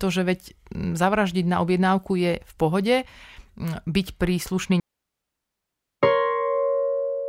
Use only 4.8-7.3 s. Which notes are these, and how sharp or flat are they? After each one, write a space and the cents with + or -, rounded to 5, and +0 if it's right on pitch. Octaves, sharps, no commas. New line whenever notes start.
A#4 +10 C#5 +0 C6 +0